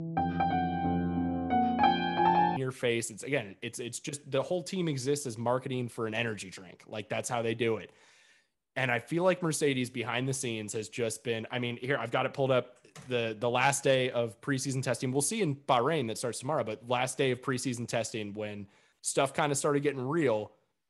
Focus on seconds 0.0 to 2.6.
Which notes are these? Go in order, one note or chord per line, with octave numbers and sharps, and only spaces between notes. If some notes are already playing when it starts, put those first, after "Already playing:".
Already playing: E3
F2 G5
G5
F2 F#5
F2
C4
A#3 F#5
G#5
F3 G5
F3 G#5
A5
G#5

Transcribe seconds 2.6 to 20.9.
your face. It's again, it's it's just the whole team exists as marketing for an energy drink. Like that's how they do it. And I feel like Mercedes behind the scenes has just been, I mean, here I've got it pulled up the the last day of preseason testing. We'll see in Bahrain that starts tomorrow, but last day of preseason testing when stuff kind of started getting real,